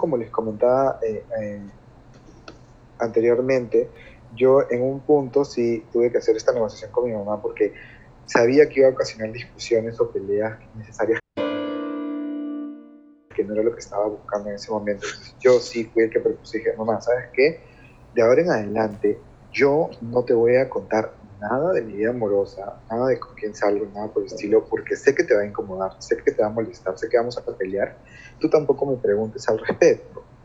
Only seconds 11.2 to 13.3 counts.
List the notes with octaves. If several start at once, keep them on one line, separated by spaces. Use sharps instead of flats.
A#3 D4 E4 B4 C5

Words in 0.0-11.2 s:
como les comentaba eh, eh, anteriormente, yo en un punto sí tuve que hacer esta negociación con mi mamá porque sabía que iba a ocasionar discusiones o peleas necesarias